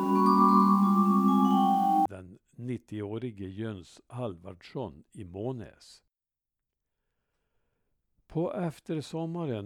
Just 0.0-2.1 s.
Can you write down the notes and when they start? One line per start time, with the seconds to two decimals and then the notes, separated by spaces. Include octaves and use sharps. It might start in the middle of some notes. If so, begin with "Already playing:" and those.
Already playing: G3 C#4 F#4 B5
0.15 A#3 C#6
0.26 D6
0.38 G3 C#6
0.49 C6
0.60 G#3 C#6
0.83 F4 D6
1.05 C4 C#6
1.28 G#3 G#5
1.45 F#5
1.51 F#3 G5
1.73 D#4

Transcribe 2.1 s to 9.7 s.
den 90-årige Jöns Halvardsson i Månäs. På eftersommaren